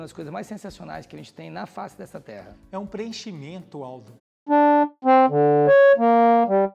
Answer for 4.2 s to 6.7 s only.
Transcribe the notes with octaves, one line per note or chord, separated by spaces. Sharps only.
D4
C4
D3
C#5
A#3
G3